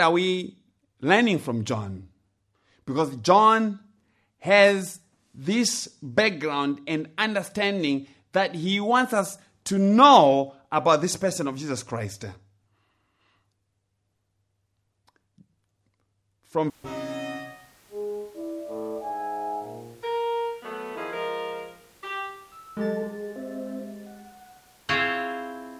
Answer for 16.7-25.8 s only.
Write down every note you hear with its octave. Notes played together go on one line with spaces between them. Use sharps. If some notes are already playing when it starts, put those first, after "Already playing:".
C3 E3 F#3 C#4 D#5
G#3 G#4
E4 D5
A2
G#2 E5 G#5
A#2
A#4
F#3 A3 B3
D#3 F3 E4 G#4
F3 G#3 A#4
G4
E6
F#3 G#3 G4 A4 A5 A6
G#4
C4 C5 E5
F#5
C4 E4 F4 G#4 C5 C#5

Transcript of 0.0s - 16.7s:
are we learning from John? Because John has this background and understanding that he wants us to know about this person of Jesus Christ. From